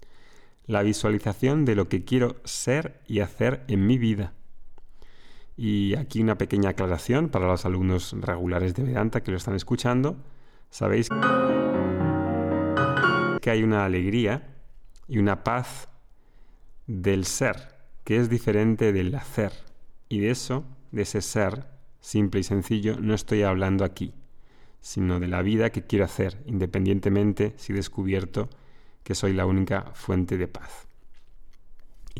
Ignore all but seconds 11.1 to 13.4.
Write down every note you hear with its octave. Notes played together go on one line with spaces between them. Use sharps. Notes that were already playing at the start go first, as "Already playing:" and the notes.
Already playing: C#3 A3 C#6 F6 F#6
C4 D#6 F#6
D#4
F#2
D#3
A#3
D#4
C#3 D#6 F#6
F#6
F3 C#6 F6